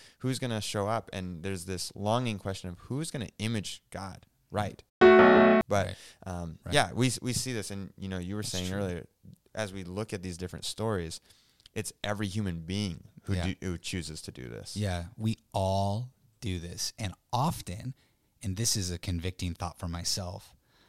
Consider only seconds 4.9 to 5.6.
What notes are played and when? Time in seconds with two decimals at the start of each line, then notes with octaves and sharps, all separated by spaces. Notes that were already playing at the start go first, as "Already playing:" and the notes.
5.01 A3 F#4
5.19 B1
5.35 A3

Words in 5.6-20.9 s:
But Right. um, Right. yeah, we we see this, and you know, you were saying earlier, as we look at these different stories, it's every human being who Yeah. do, who chooses to do this. Yeah, we all do this. And often, and this is a convicting thought for myself,